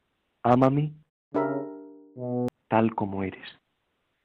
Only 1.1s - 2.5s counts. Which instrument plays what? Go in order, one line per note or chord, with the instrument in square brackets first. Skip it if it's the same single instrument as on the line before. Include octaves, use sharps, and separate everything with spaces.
[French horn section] C#3 [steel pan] D4 G4 A#4 E5 B5
[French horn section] B2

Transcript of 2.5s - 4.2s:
tal como eres.